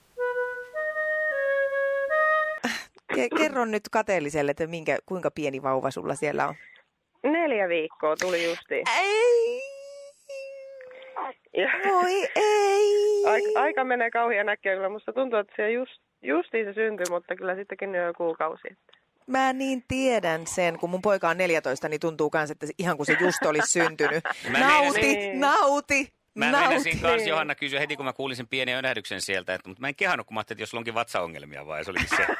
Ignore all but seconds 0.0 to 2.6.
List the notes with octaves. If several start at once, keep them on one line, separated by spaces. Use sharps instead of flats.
B4
B4
D#5
D#5
C#5
C#5
D#5